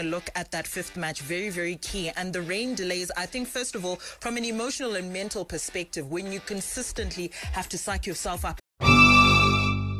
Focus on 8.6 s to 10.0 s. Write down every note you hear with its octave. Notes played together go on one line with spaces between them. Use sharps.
G1 D6 E6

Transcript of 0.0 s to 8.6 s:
look at that fifth match, very, very key. And the rain delays, I think, first of all, from an emotional and mental perspective, when you consistently have to psych yourself up